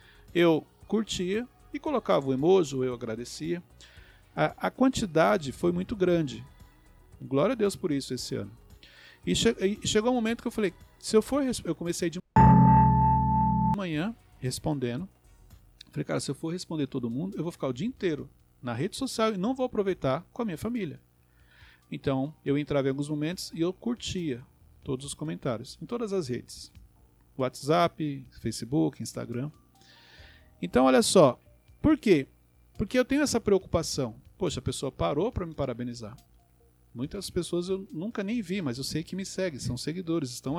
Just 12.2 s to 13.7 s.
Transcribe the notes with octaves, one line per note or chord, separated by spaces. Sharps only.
C#2 C3 F3 G#3 A5